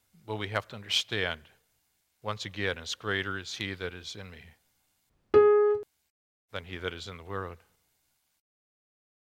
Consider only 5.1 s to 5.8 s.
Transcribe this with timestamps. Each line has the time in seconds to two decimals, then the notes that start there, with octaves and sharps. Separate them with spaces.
5.34 G#4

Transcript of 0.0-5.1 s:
what we have to understand once again, as greater is he that is in me